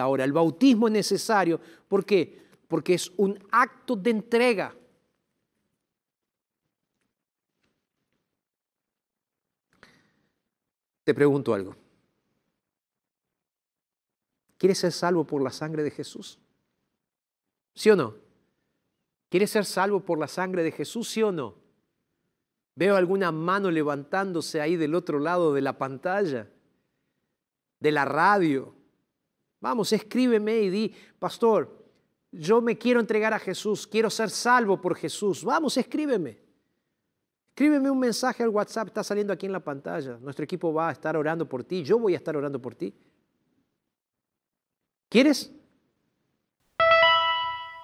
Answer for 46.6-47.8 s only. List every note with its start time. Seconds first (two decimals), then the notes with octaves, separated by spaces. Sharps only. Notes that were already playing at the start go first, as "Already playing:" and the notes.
46.80 E5
46.91 E5
47.03 B5